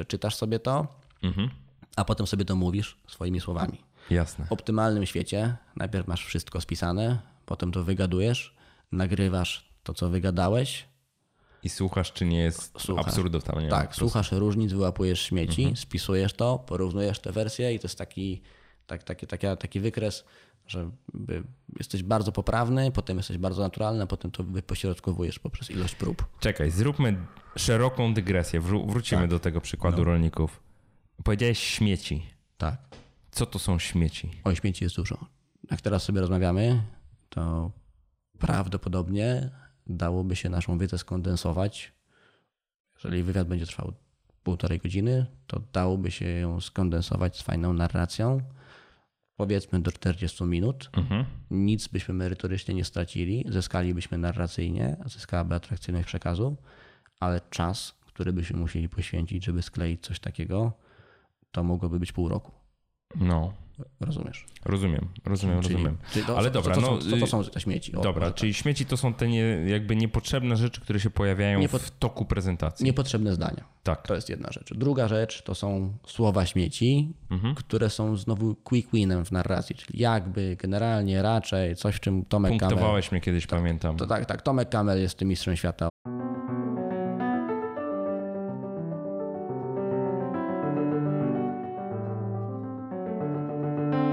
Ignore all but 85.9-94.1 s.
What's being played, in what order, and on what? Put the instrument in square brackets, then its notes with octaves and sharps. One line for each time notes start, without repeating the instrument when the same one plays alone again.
[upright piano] B2
C4
C4
B2
A3
F#3
F#3
B2
B3
E4
A4
A4
D4
G3
G3
G3
G3
C3
G3
E3
D4
G3
A4
F#4
C3
C3
G3
C3
F#3
C4
E4
F#3
D3
D3
D3
G3
B2
F#4
F#4
F#4
G3
A2
A2
G3
G4
C4
C4
C4
F#3
A3
D3
D3
D3
D3
D3
C4